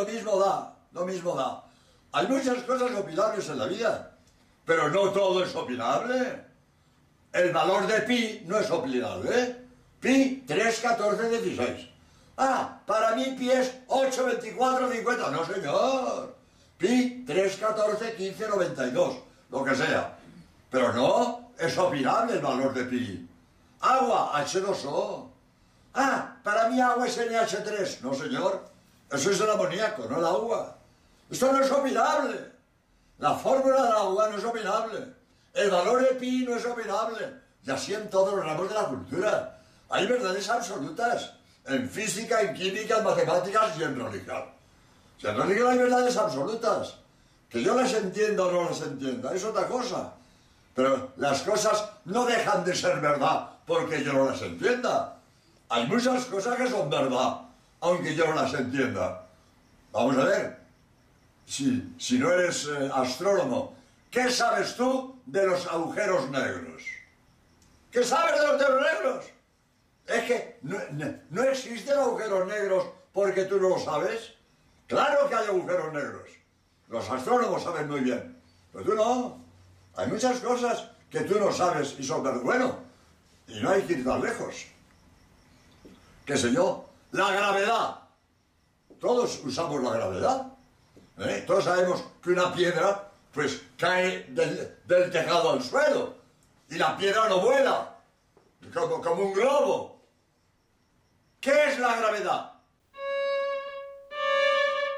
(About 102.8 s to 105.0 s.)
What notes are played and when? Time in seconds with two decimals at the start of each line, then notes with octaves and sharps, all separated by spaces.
102.98 C#5
104.15 C#5 D5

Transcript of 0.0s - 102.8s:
mismo da, lo mismo da. Hay muchas cosas opinables en la vida, pero no todo es opinable. El valor de pi no es opinable. Pi 3, 14, 16. Ah, para mí pi es 8, 24, 50. No, señor. Pi 3, 14, 15, 92. Lo que sea. Pero no, es opinable el valor de pi. Agua, H2O. Ah, para mí agua es NH3. No, señor. Eso es el amoníaco, no el agua. Esto no es opinable. La fórmula del agua no es opinable. El valor de pi no es opinable. Y así en todos los ramos de la cultura. Hay verdades absolutas. En física, en química, en matemáticas y en religión. Si en religión hay verdades absolutas. Que yo las entienda o no las entienda, es otra cosa. Pero las cosas no dejan de ser verdad porque yo no las entienda. Hay muchas cosas que son verdad, aunque yo no las entienda. Vamos a ver, si, si no eres eh, astrónomo, ¿qué sabes tú de los agujeros negros? ¿Qué sabes de los agujeros negros? Es que no, no existen agujeros negros porque tú no lo sabes. Claro que hay agujeros negros. Los astrónomos saben muy bien, pero tú no. Hay muchas cosas que tú no sabes y son Bueno, y no hay que ir tan lejos. ¿Qué sé yo? La gravedad. Todos usamos la gravedad. ¿eh? Todos sabemos que una piedra, pues, cae del, tejado al suelo. Y la piedra no vuela. Como, como un globo. ¿Qué es la gravedad?